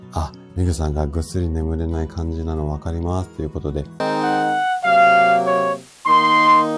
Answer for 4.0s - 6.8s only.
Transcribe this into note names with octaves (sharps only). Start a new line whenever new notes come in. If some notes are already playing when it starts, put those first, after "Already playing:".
Already playing: D#3 G#3 C4 D#4
F#5
C3 F#3 A#3 F5
C#5
D#3 A#3 D#4 C6